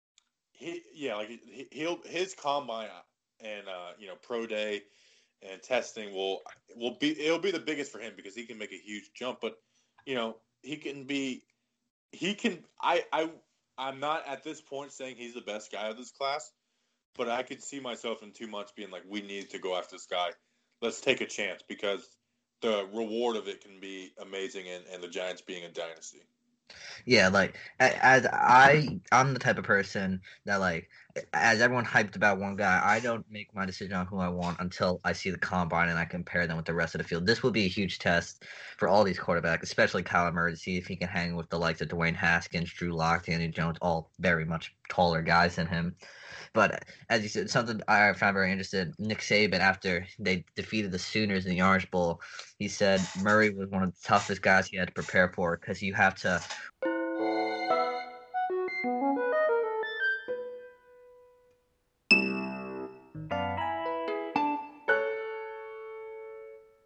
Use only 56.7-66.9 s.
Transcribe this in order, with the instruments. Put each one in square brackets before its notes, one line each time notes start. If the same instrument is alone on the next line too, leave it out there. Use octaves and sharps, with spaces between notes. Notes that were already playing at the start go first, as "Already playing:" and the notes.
[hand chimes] E4 C5
[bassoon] A2 [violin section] F#5 C7
[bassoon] B3 [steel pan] E5
[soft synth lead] F#5
F#4
C7
B3
C#4
B4
D#5
A#4
A4
A6
G6
[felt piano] B4
[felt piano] C2 [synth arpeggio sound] E7
[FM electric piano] A1 D#3
[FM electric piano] F#2 D5 A5 [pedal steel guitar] B3 F5
[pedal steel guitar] E4 B5 [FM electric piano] G#5 A#5
[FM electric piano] B4
[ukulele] G#4
[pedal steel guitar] D4 [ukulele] A5
[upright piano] A4 C#5 F#6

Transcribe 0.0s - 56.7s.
he yeah, like he, he'll his combine and uh, you know pro day and testing will will be it'll be the biggest for him because he can make a huge jump. But you know he can be he can I I I'm not at this point saying he's the best guy of this class, but I could see myself in two months being like, we need to go after this guy. Let's take a chance because the reward of it can be amazing and, and the Giants being a dynasty. Yeah, like as I, I'm the type of person that like, as everyone hyped about one guy, I don't make my decision on who I want until I see the combine and I compare them with the rest of the field. This will be a huge test for all these quarterbacks, especially Kyler Murray, to see if he can hang with the likes of Dwayne Haskins, Drew Lock, Danny Jones, all very much taller guys than him. But as you said, something I found very interesting. Nick Saban, after they defeated the Sooners in the Orange Bowl, he said Murray was one of the toughest guys he had to prepare for because you have to